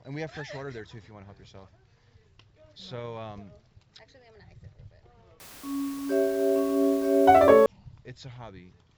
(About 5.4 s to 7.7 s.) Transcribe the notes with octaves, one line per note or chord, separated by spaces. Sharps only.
C#4
G4 C#5 E5
C#4
G4 C#5 E5
F#5
E5
D5
A3 A4 C#5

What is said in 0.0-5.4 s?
And we have fresh water there too if you want to help yourself. So, um, Actually, I'm gonna exit for a bit.